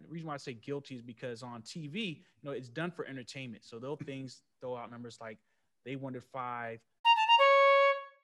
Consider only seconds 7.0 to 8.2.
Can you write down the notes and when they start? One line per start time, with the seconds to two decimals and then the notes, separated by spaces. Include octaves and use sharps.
7.05 A#5
7.16 A5
7.27 A#5
7.39 C#5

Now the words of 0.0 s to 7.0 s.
And the reason why I say guilty is because on TV, you know, it's done for entertainment. So those things throw out numbers like they wanted five,